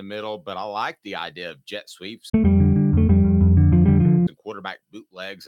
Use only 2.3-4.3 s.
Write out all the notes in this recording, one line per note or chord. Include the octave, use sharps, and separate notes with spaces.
A3
F2 G3
D3
D3
F2 A3
F2 G3
F2
F2
D3
F2 F3
D3 G3
D3 F3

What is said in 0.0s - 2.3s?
middle. But I like the idea of jet sweeps